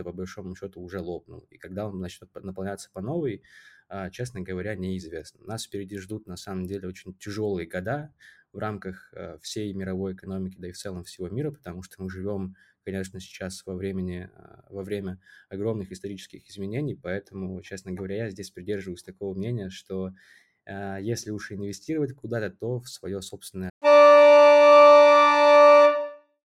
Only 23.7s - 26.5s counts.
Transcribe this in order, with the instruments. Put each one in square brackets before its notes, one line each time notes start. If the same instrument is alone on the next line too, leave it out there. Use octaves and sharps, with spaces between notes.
[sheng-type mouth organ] D4 D5 A5 A#5 D6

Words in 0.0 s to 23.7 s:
по большому счету уже лопнул. И когда он начнет наполняться по новой, а, честно говоря, неизвестно. Нас впереди ждут, на самом деле, очень тяжелые года в рамках а, всей мировой экономики, да и в целом всего мира, потому что мы живем, конечно, сейчас во, времени, а, во время огромных исторических изменений, поэтому, честно говоря, я здесь придерживаюсь такого мнения, что а, если уж инвестировать куда-то, то в свое собственное